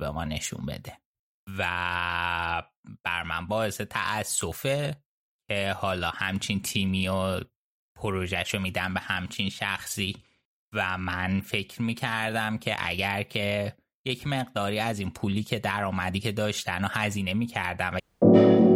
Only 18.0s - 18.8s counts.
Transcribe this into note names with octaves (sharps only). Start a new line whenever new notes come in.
A1 A2 F#3 B4 D5
A2 F#3